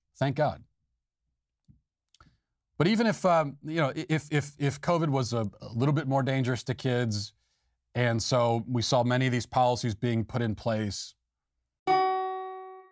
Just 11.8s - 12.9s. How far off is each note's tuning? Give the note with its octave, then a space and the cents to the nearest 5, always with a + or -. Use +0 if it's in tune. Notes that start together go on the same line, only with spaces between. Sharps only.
F#4 +30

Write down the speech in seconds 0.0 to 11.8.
Thank God. But even if um, you know, if if if COVID was a, a, little bit more dangerous to kids, and so we saw many of these policies being put in place